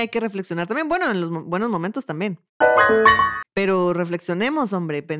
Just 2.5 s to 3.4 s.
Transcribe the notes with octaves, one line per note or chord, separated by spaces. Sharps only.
B4 D5 D#5 F#5 A5 F#6
C#5 C6 D#6 F#6 G#6 A#6
A3
C#6 A6 A#6 F#7
C#6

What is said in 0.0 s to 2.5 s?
hay que reflexionar también. Bueno, en los buenos momentos también.